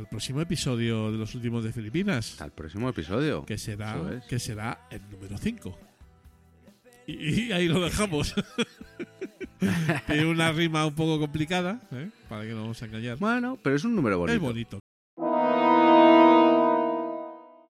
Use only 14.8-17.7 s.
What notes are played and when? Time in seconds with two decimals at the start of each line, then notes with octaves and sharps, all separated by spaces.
15.20 E3 A#3 B3 D#4 E4